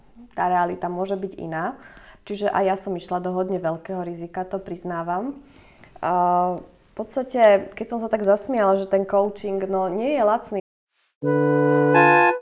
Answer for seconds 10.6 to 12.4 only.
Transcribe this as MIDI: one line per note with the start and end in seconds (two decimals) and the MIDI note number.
11.24 12.22 50
11.24 12.36 71
11.94 12.29 65
11.94 12.29 80
11.94 12.29 81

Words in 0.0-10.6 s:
tá realita môže byť iná. Čiže aj ja som išla do hodne veľkého rizika, to priznávam. Uh, v podstate, keď som sa tak zasmiala, že ten coaching no, nie je lacný,